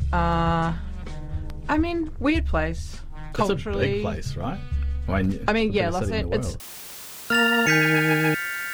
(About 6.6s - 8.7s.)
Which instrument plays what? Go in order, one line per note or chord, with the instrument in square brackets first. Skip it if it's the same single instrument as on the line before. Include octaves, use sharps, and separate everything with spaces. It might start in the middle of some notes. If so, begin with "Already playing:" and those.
[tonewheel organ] A#3 A#5 [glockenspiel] F6 A6 F7
[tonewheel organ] D#3 G#5 [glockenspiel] G6 B6 C#7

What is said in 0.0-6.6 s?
Uh, I mean, weird place. Culturally, It's a big place, right? I mean, I mean, yeah, Los city in the Angeles.